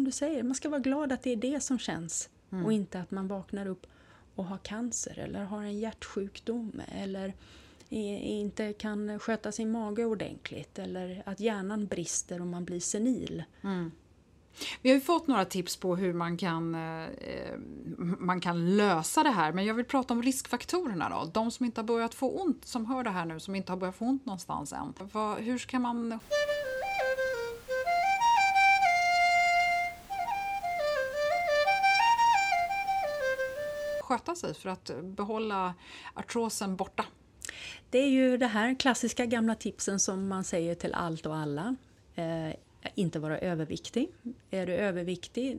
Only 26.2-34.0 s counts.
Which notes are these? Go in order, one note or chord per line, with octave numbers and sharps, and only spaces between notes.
D5
D5
C5
G5
C5
C5
A#4
C5
F5
G5
A#5
G5
G5
G5
F5
G5
F5
A#5
G5
F5
D5
C5
D5
F5
D5
G5
G5
A#5
A#5
G5
F5
G5
G5
D5
C5
C5
D5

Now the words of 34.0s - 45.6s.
sköta sig för att behålla artrosen borta? Det är ju det här klassiska gamla tipsen som man säger till allt och alla. Eh, inte vara överviktig. Är du överviktig